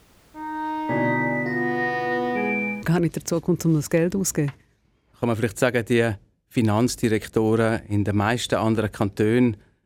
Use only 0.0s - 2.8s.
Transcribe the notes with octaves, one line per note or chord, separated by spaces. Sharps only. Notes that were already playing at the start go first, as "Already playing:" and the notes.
D#4
B2 D3 E3 D5 G#5 B6
B3 F4 A#6
G#3 G#5 D7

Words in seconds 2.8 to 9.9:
gar nicht dazu kommt, um das Geld auszugeben? Kann man vielleicht sagen, die Finanzdirektoren in den meisten anderen Kantonen